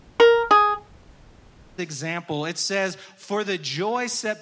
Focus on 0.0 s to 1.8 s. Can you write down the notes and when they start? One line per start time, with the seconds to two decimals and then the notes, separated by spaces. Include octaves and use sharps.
0.20 A#4
0.51 G#4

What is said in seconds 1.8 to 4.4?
example. It says, For the joy set